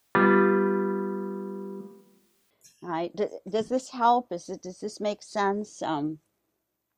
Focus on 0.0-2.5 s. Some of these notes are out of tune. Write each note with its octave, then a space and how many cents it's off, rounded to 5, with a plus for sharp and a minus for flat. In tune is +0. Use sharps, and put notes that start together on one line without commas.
G3 +0 B3 +0 F4 +0